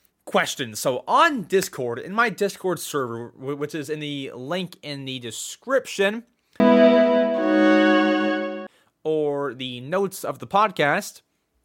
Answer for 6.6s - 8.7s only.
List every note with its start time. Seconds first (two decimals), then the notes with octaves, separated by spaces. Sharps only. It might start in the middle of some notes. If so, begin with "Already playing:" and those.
Already playing: G#3 B3 E4 B4
7.38 G#3 D#4 F#4 C#5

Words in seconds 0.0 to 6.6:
questions. So on Discord, in my Discord server, which is in the link in the description